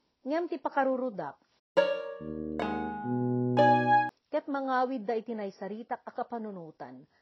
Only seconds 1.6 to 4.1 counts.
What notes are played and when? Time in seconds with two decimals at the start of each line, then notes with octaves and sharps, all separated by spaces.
1.77 A#4 C#5 D5
2.21 D#2
2.59 G#3 F#5
3.05 B2
3.57 D#4 D5 G#5